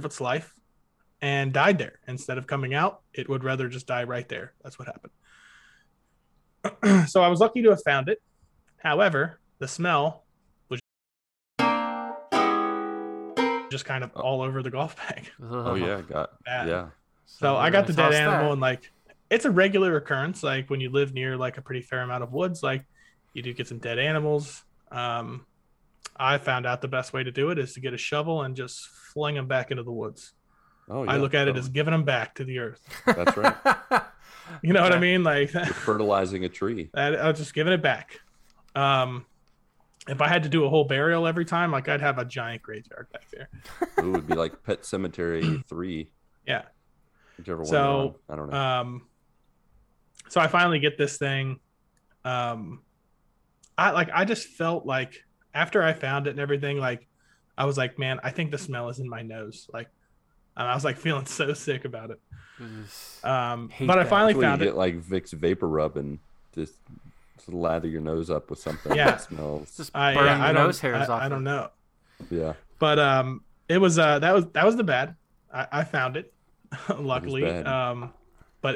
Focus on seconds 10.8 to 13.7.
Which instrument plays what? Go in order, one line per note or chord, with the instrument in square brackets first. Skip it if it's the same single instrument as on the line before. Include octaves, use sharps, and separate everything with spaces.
[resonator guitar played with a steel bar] A#3 C4 D4 A#4
G#3 B3 C#4 E4 G4
C4 A#4 B4